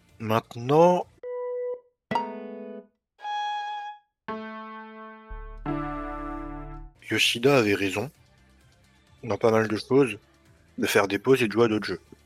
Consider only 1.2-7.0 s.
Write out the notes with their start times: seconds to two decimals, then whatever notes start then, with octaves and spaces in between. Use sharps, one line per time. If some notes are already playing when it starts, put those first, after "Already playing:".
1.23 B4
2.11 G#3 A3 B3 E5 A#5
3.22 G#5
4.28 A3
5.30 D1
5.66 D3 D4 E4